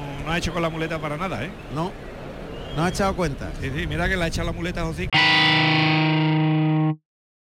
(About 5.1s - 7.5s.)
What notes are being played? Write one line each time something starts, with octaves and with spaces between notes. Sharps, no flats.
D#3 B4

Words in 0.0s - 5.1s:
no ha hecho con la muleta para nada, ¿eh? No, no ha echado cuenta. Sí, sí, mira que la ha echado la muleta a